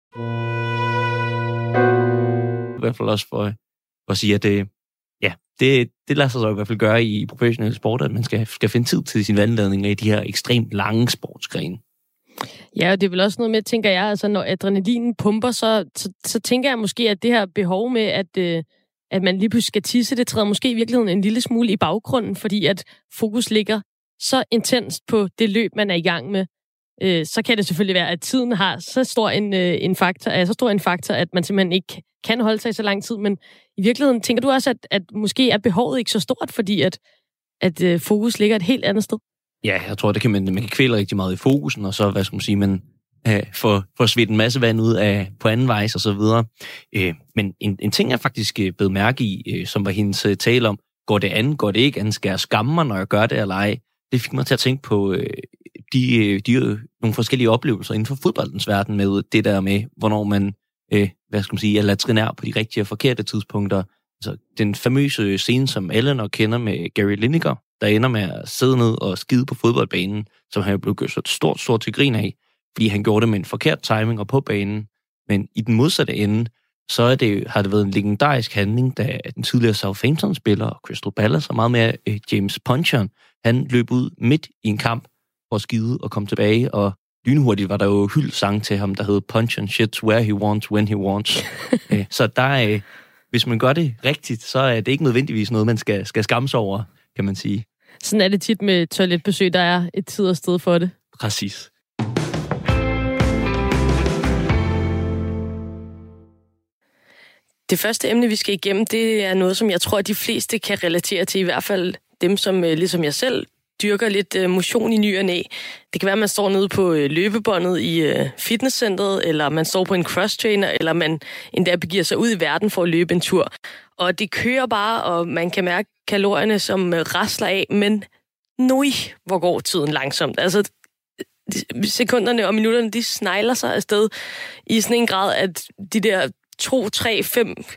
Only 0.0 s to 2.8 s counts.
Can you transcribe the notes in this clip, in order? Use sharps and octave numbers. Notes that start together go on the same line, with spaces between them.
A#2 B4
B3 F#4 C5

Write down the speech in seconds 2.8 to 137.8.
i hvert fald også for, øh, for at sige, at det, ja, det, det lader sig så i hvert fald gøre i, professionel sport, at man skal, skal finde tid til sin vandladning i de her ekstremt lange sportsgrene. Ja, og det er vel også noget med, tænker jeg, altså når adrenalinen pumper, så, så, så tænker jeg måske, at det her behov med, at, øh, at man lige pludselig skal tisse, det træder måske i virkeligheden en lille smule i baggrunden, fordi at fokus ligger så intenst på det løb, man er i gang med, øh, så kan det selvfølgelig være, at tiden har så stor en, øh, en faktor, er så stor en faktor, at man simpelthen ikke kan holde sig i så lang tid. Men i virkeligheden tænker du også, at, at måske er behovet ikke så stort, fordi at, at øh, fokus ligger et helt andet sted? Ja, jeg tror, det kan man, man kan kvæle rigtig meget i fokusen, og så, hvad skal man sige, man øh, få, få svedt en masse vand ud af på anden vej og så videre. Øh, men en, en ting, jeg faktisk øh, blev mærke i, øh, som var hendes øh, tale om, går det an, går det ikke an, skal jeg skamme mig, når jeg gør det eller ej? Det fik mig til at tænke på øh, de, øh, de øh, nogle forskellige oplevelser inden for fodboldens verden med det der med, hvornår man, øh, hvad skal man sige, er latrinær på de rigtige og forkerte tidspunkter. Altså, den famøse øh, scene, som alle nok kender med Gary Lineker, der ender med at sidde ned og skide på fodboldbanen, som han blev gjort så stort, stort til grin af, fordi han gjorde det med en forkert timing og på banen. Men i den modsatte ende, så er det, har det været en legendarisk handling, da den tidligere Southampton-spiller Crystal Palace og meget mere øh, James Puncheon, han løb ud midt i en kamp for at skide og komme tilbage, og lynhurtigt var der jo hyld sang til ham, der hed Punch and Shit Where He Wants, When He Wants. Øh, så der, øh, hvis man gør det rigtigt, så er det ikke nødvendigvis noget, man skal, skal skamme sig over, kan man sige. Sådan er det tit med toiletbesøg, der er et tid og sted for det. Præcis. Det første emne, vi skal igennem, det er noget, som jeg tror, at de fleste kan relatere til, i hvert fald dem, som øh, ligesom jeg selv dyrker lidt øh, motion i ny og næ. Det kan være, at man står nede på øh, løbebåndet i fitnesscenteret, eller man står på en cross-trainer, eller man endda begiver sig ud i verden for at løbe en tur. Og det kører bare, og man kan mærke kalorierne, som rasler af, men nu hvor går tiden langsomt. Altså, sekunderne og minutterne, de snegler sig afsted i sådan en grad, at de der 2, 3, 5,